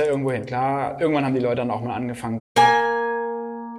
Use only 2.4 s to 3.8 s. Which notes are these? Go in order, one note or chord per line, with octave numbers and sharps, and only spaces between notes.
A#3 G#5